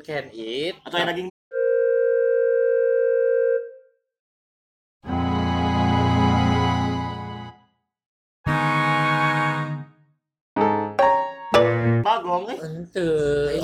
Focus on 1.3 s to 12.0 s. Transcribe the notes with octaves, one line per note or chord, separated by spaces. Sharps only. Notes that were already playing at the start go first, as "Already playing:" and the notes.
A#4 C5
F2 A#2 G#3 C4 G#4 F#5 B5
G#2 D3 D#3 B3 D#4 B4 G#5 C#6
G#2 A4
C#5 G5 A#5
A#2 A4 B4 D5